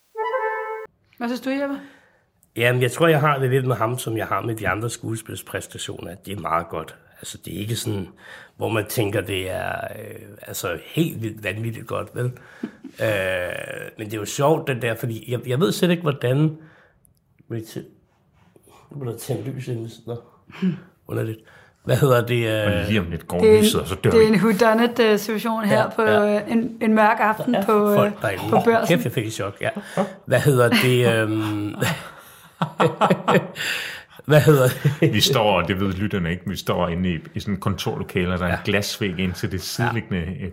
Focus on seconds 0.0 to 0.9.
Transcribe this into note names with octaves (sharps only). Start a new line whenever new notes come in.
A4
B5
C5
A4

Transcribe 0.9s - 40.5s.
Hvad synes du, Jeppe? Jamen, jeg tror, jeg har det lidt med ham, som jeg har med de andre skuespilspræstationer, at det er meget godt. Altså, det er ikke sådan, hvor man tænker, det er øh, altså helt vildt vanvittigt godt, vel? Øh, men det er jo sjovt, den der, fordi jeg, jeg ved slet ikke, hvordan... Nu bliver der tændt lys inde. Nå, underligt. Hvad hedder det? og Øh, lige om lidt går Det er, lyset, og så dør det er en whodunit-situation her Ja, på ja. øh, en, en mørk aften ja, på, øh, folk derinde. på børsen. Kæft, jeg fik et chok, ja. Hvad hedder det? Øhm, hvad hedder det? Vi står, og det ved lytterne ikke, vi står inde i, i sådan en kontorlokale, og der er en glasvæg ind til det sideliggende ja.